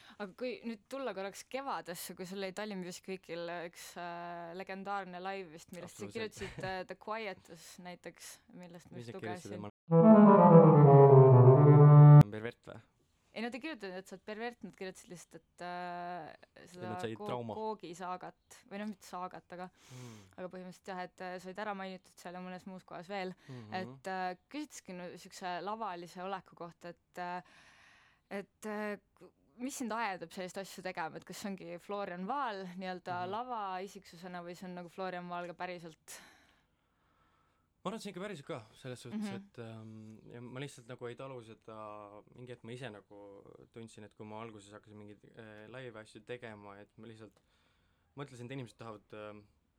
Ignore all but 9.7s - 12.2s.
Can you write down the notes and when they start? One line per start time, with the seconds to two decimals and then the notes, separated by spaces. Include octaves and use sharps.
9.91 E3
10.03 A3
10.13 G#3
10.25 G3
10.37 F3
10.49 E3
10.60 D#3
10.73 D3
10.84 C#3
11.08 C3
11.30 B2
11.43 C3
11.55 D3
11.66 D3
11.77 D3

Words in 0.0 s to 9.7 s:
aga kui nüüd tulla korraks kevadesse, kui sul oli Tallinn Music Weekil üks äh, legendaarne live vist, millest sa kirjutasid äh, The Quietus näiteks, millest ma just lugesin ma.